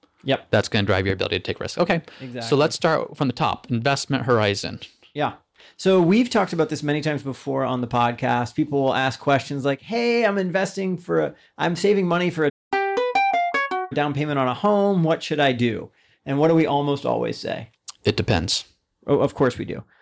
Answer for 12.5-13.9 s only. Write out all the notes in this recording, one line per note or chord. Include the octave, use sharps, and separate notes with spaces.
G4
B4
G5
F5
C#5
F#4